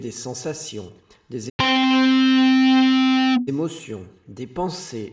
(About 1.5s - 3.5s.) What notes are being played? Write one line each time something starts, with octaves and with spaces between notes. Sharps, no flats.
C4 C6